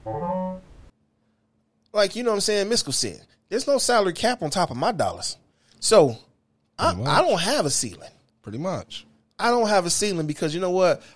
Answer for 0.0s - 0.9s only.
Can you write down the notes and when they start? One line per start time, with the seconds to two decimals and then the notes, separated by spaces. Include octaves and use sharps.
0.06 A2
0.13 D3
0.21 F3
0.28 F#3